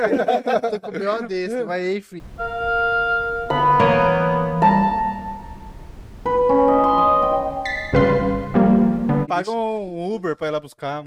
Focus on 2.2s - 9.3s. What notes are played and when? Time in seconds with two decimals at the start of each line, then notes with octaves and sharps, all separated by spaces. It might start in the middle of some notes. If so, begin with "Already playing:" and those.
2.39 A#4 F5
3.50 D3 B3 B5
3.80 E3 A#3 C#5 D#5
4.62 G3 A5 A#5
6.26 B4
6.49 C#4
6.68 D#5
6.84 C6
6.98 D#5
7.22 G5
7.65 A6 B6 C7
7.93 G#1 C#3 G3 B4 F5 C6
8.54 F3 G3 A#3
9.09 D3 B3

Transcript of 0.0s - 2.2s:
tô com o BO desse, mas enfim.